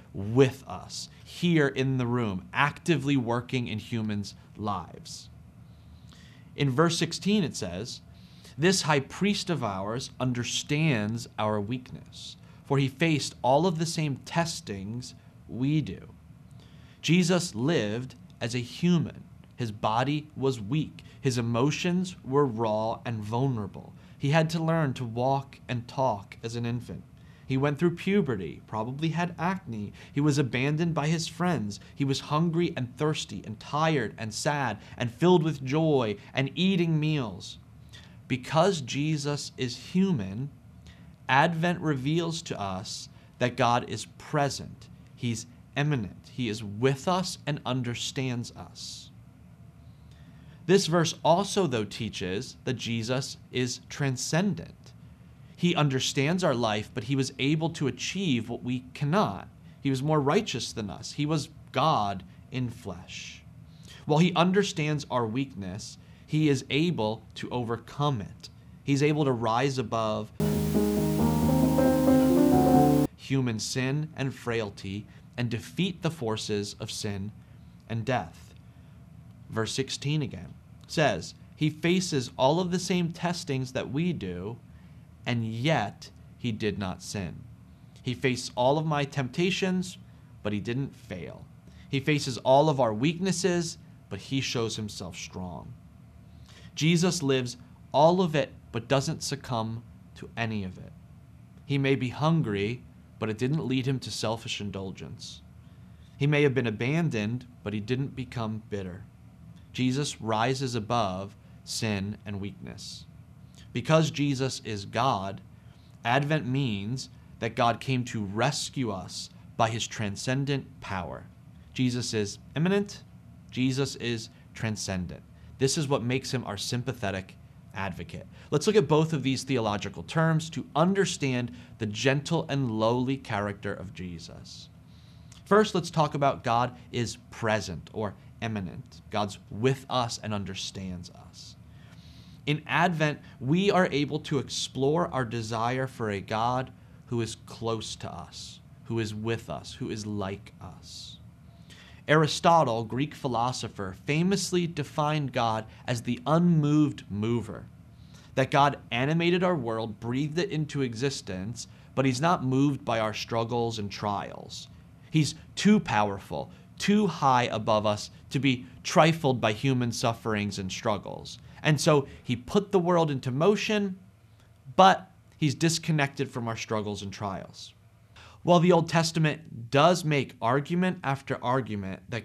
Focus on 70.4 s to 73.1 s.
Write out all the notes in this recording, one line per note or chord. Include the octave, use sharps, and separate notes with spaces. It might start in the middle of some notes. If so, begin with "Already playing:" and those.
Already playing: D#2 G#3
D#2
D#3 G#3
D#3
D#2 A#3
D#2
C4
D#3
C4
D#3
D2 C4
F3
D4
D2
C4
D3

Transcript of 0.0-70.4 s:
with us, here in the room, actively working in humans' lives. In verse 16, it says, This high priest of ours understands our weakness, for he faced all of the same testings we do. Jesus lived as a human. His body was weak. His emotions were raw and vulnerable. He had to learn to walk and talk as an infant. He went through puberty, probably had acne. He was abandoned by his friends. He was hungry and thirsty and tired and sad and filled with joy and eating meals. Because Jesus is human, Advent reveals to us that God is present. He's immanent. He is with us and understands us. This verse also, though, teaches that Jesus is transcendent. He understands our life, but he was able to achieve what we cannot. He was more righteous than us. He was God in flesh. While he understands our weakness, he is able to overcome it. He's able to rise above